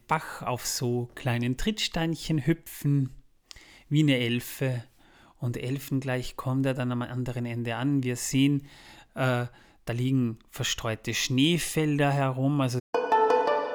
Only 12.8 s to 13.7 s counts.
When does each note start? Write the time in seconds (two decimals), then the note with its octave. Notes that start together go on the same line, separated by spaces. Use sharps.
12.94 B4
13.12 A4
13.30 B4
13.47 D5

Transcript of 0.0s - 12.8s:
Bach auf so kleinen Trittsteinchen hüpfen, wie eine Elfe. Und elfengleich kommt er dann am anderen Ende an. Wir sehen, äh, da liegen verstreute Schneefelder herum, also